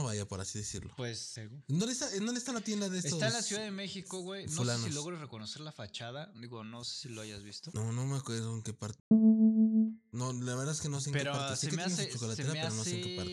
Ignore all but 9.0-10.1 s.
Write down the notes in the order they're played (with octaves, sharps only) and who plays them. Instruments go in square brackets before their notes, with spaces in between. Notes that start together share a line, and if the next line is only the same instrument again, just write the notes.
[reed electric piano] A3